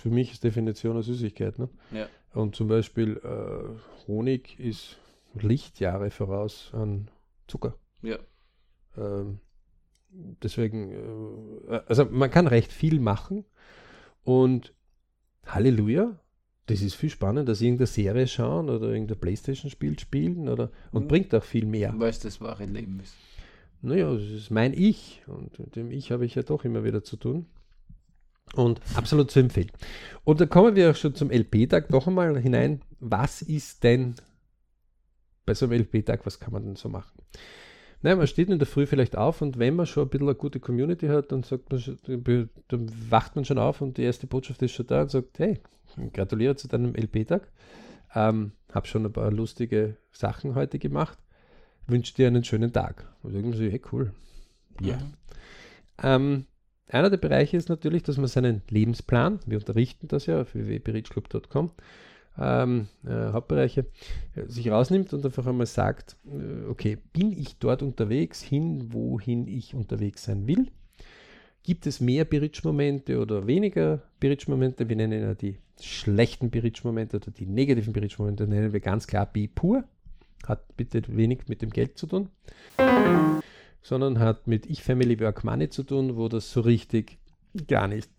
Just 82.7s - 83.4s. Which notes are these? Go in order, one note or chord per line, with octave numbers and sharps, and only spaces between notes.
C4
B3
G#3
F3
D#3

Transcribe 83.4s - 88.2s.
sondern hat mit Ich, Family, Work, Money zu tun, wo das so richtig gar nicht